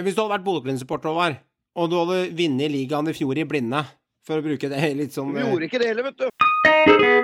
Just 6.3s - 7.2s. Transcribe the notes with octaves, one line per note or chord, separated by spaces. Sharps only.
D#6
D#4 D#5
D#4 G#4 A4 C5
B3 G#4